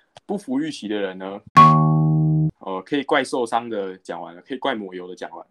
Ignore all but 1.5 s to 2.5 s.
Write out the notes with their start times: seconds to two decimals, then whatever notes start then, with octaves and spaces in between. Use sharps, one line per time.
1.57 D#2 C#6